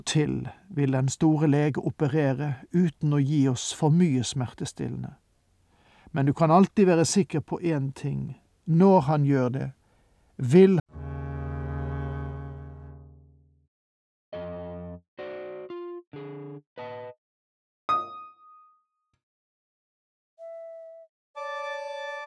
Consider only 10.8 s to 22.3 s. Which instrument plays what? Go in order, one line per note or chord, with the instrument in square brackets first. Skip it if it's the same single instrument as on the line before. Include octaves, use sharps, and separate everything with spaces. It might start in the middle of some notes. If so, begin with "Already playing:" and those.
[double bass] D#2 C#3
[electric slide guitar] F2 A4 D#5
F#4 C5 D5
F4
D3 G#4
B4 D#5 A5
[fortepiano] D#6
[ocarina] E5
[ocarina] C#5 [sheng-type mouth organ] D5 A5 D6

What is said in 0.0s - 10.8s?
til vil den store lege operere uten å gi oss for mye smertestillende. Men du kan alltid være sikker på én ting. Når han gjør det, vil